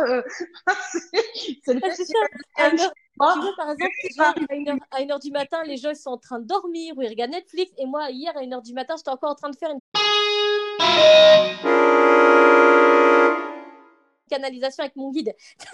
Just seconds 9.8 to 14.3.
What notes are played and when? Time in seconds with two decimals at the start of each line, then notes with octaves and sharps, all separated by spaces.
9.96 G#4
10.80 E4 F4
10.97 F#3 D#5
11.64 C#4 D4 E4 F4 G#4 A#4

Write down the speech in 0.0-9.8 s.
euh, c'est le festival tu vois, par exemple, à une heure, à du matin, les gens ils sont en train de dormir ou ils regardent Netflix. Et moi, hier, à une heure du matin, j'étais encore en train de faire une